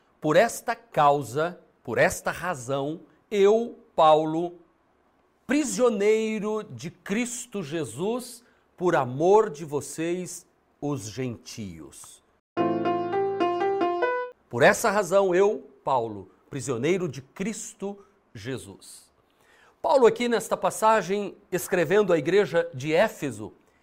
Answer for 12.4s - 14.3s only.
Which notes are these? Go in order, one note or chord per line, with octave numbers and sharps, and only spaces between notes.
A2 E3 A3 C4 F4
F4
G4
F4
G4
F4
B4